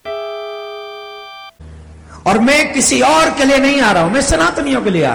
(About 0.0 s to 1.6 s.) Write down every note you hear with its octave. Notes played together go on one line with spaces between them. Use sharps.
G#4 E5 G5 D6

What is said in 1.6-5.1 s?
और मैं किसी और के लिए नहीं आ रहा हूँ, मैं सनातनियों के लिए आ